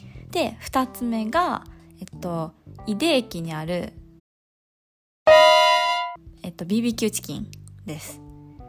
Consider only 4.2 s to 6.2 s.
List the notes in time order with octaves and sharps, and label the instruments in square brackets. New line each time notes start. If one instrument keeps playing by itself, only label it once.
[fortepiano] D#5 [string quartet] F5 B5